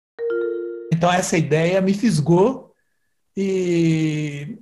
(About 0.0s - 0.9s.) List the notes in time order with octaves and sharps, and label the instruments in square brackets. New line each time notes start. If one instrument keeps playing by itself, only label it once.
[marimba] A#4
F4
A4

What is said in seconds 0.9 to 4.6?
Então, essa ideia me fisgou e,